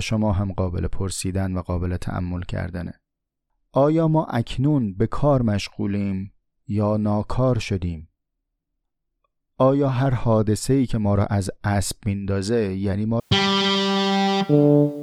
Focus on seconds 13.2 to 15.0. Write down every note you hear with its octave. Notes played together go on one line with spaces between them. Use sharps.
G3
D3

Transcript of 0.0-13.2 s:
شما هم قابل پرسیدن و قابل تأمل کردنه آیا ما اکنون به کار مشغولیم یا ناکار شدیم؟ آیا هر حادثه ای که ما را از اسب میندازه یعنی ما